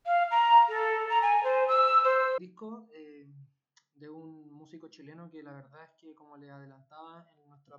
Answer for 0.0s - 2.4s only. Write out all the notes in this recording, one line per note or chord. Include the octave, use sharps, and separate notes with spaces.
F5
A#5
A4
A#5
G#5
C5
E6
C5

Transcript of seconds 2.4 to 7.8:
disco eh, de un músico chileno que la verdad es que, como le adelantaba en nuestra